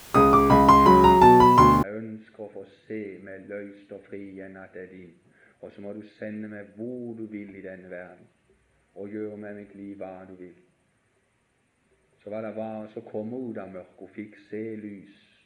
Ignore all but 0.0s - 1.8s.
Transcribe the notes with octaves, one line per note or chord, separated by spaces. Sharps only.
C#2 D#6
D6
C#2 B5
C6
F#3 B5
A#5
B2 A5
B5
D2 C6